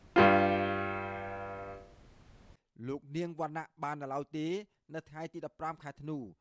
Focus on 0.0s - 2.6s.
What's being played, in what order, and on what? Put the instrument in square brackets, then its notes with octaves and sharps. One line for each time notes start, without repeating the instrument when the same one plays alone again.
[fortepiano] G2 G3 F4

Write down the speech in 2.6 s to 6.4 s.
លោកនាងវណ្ណៈបាននៅឡើយទេ នៅថ្ងៃទី15ខែធ្នូ